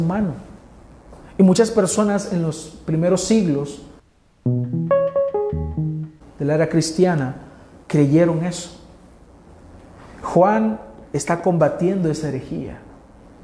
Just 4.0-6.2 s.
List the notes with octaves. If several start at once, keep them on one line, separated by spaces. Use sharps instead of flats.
B2
E3
C#5
C#5
G#4
D#2
D#3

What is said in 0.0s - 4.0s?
humano. Y muchas personas en los primeros siglos